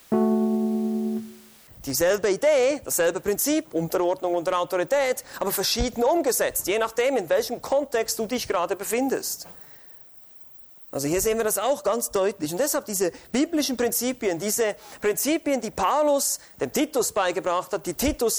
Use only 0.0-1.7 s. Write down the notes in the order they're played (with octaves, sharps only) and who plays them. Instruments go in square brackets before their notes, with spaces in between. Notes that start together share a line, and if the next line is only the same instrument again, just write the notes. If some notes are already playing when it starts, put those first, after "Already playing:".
[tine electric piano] A3 F#4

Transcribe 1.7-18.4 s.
dieselbe Idee, dasselbe Prinzip, Unterordnung unter Autorität, aber verschieden umgesetzt, je nachdem, in welchem Kontext du dich gerade befindest. Also hier sehen wir das auch ganz deutlich. Und deshalb diese biblischen Prinzipien, diese Prinzipien, die Paulus dem Titus beigebracht hat, die Titus